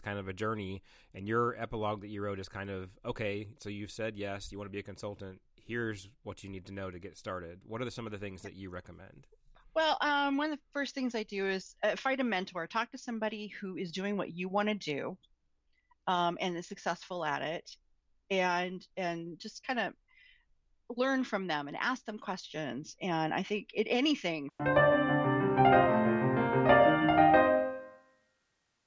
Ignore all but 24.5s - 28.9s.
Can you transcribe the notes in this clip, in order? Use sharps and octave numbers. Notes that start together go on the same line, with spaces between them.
D3
C5
D3 D5
C4
D3
C3
G3
C3 G5
F5
A#2 C5 D#5
A3
A#2
C3
A#3
C3
D#5
A#3 D5 F5
D#3
D#3
F5
D#3 D#5 G5
C4 C5 D#5